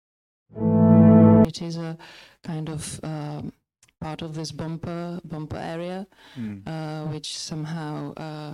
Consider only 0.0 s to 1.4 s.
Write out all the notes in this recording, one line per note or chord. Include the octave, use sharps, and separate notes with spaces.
G#1 G#2 E3 A3